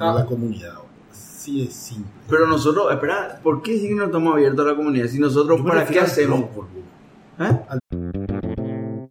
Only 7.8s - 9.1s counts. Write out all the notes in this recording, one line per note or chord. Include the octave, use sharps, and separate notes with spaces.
F2
G2
G2 A#2
F2 A2
A2 C3